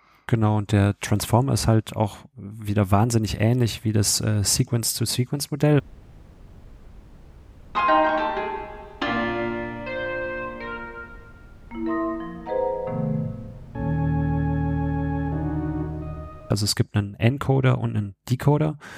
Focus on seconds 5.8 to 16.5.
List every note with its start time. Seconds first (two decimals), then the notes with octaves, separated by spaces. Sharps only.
7.75 F5 G#5 C6 D#6
7.88 D#4 G5
8.04 G5 C6 C#6
8.17 G4 A4
8.37 G#4
9.02 A#2 D4 F4
9.86 C5
10.60 A#4
11.71 A#3 E4
11.86 A#4 E5 C6 D#6 A#6
12.20 F3
12.46 G#4 B4 C5 D#5 F#5 A#5
12.87 A2 C3 D#3 F3 A3 B3
13.75 D#2 A#2 C#4 A4 G#5
15.32 D3 D#4 F#4
16.02 D#5